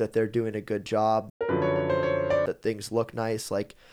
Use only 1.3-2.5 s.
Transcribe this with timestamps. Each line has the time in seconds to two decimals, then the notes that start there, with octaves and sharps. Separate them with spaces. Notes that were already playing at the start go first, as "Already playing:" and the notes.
1.41 A#4
1.48 F#2 D3 F3 B4
1.62 C#5
1.76 C#5
1.90 C5
2.03 C#5
2.30 D5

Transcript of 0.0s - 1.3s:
That they're doing a good job.